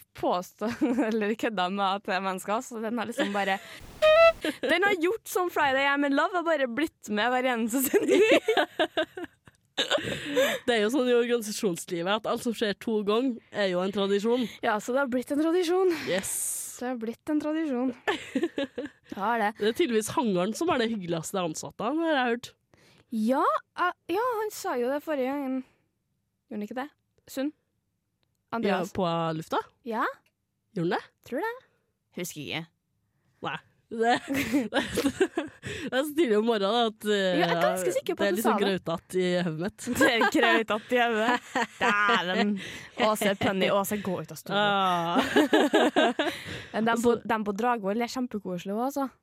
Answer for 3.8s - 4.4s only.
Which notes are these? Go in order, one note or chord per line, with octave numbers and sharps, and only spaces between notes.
D#5
E5